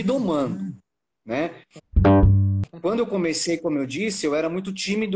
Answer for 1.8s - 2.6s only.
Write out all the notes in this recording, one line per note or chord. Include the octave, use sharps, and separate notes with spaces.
F#2
G2
G2